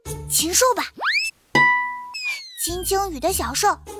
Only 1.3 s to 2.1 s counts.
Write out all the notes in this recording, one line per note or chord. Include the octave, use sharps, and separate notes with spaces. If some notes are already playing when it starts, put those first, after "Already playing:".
B5